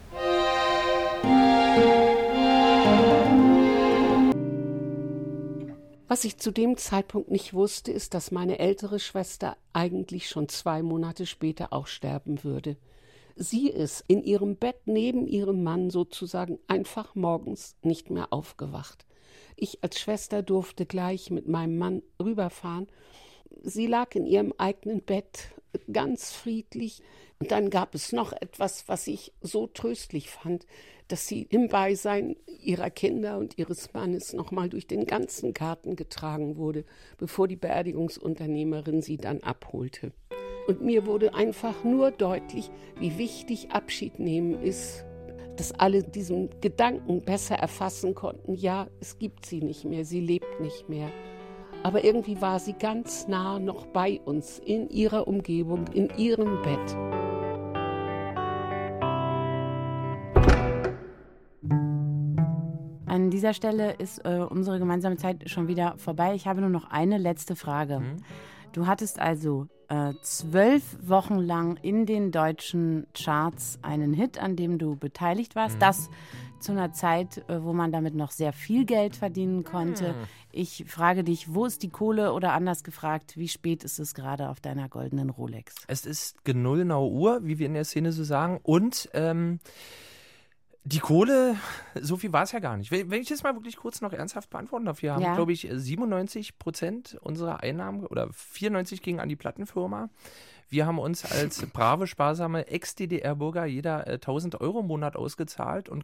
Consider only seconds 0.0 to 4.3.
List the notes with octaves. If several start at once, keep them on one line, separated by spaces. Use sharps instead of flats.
F4 C5 D#5 G5
C4 G4 A#4 F5 G#5
A#3
C4 G4 A#4 F5 G#5
G#3
A#3
D4
C4
A#3 C4 F4 G#4 C5
C4
D4
C4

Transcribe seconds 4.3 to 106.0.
Was ich zu dem Zeitpunkt nicht wusste, ist, dass meine ältere Schwester eigentlich schon zwei Monate später auch sterben würde. Sie ist in ihrem Bett neben ihrem Mann sozusagen einfach morgens nicht mehr aufgewacht. Ich als Schwester durfte gleich mit meinem Mann rüberfahren. Sie lag in ihrem eigenen Bett ganz friedlich. Und dann gab es noch etwas, was ich so tröstlich fand, dass sie im Beisein ihrer Kinder und ihres Mannes nochmal durch den ganzen Garten getragen wurde, bevor die Beerdigungsunternehmerin sie dann abholte. Und mir wurde einfach nur deutlich, wie wichtig Abschied nehmen ist. dass alle diesen Gedanken besser erfassen konnten, ja, es gibt sie nicht mehr, sie lebt nicht mehr. Aber irgendwie war sie ganz nah noch bei uns, in ihrer Umgebung, in ihrem Bett. An dieser Stelle ist äh, unsere gemeinsame Zeit schon wieder vorbei. Ich habe nur noch eine letzte Frage. Mhm. Du hattest also äh, zwölf Wochen lang in den deutschen Charts einen Hit, an dem du beteiligt warst. Mhm. Das zu einer Zeit, äh, wo man damit noch sehr viel Geld verdienen konnte. Mhm. Ich frage dich, wo ist die Kohle oder anders gefragt, wie spät ist es gerade auf deiner goldenen Rolex? Es ist genullnau Uhr, wie wir in der Szene so sagen. Und ähm, die Kohle, so viel war es ja gar nicht. Wenn ich das mal wirklich kurz noch ernsthaft beantworten darf, wir haben, ja. glaube ich, 97 Prozent unserer Einnahmen oder 94 gingen an die Plattenfirma. Wir haben uns als brave, sparsame Ex-DDR-Bürger jeder äh, 1000 Euro im Monat ausgezahlt und